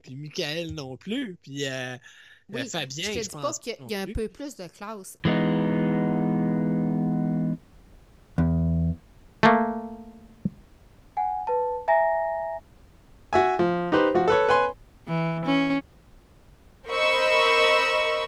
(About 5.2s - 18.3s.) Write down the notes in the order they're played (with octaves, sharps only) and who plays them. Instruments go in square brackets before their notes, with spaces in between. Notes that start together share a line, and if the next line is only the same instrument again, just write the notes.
[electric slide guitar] E3 G#3 B3 D#4
[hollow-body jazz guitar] E2
[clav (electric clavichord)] A3 A#3
[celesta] F#5 G#5
B4 A5
E5 G#5 A#5 A#6
[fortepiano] F#4 E5 G#5
F3
D#4 G4 B4 C5
F3 F#4
A4 B4 C#5
B4 C#5 G#5 C6
[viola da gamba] E3
C#4
[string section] A#4 C5 D#5 B5 C#6 E6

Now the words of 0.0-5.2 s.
Puis Michael non plus. Puis euh, euh, Fabien, je je, dis pas qu'il y a- y un peu plus de classe,